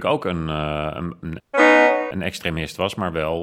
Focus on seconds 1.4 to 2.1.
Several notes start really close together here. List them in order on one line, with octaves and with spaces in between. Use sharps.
C#4 B3 D#4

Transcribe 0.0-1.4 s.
ook een, uh, een,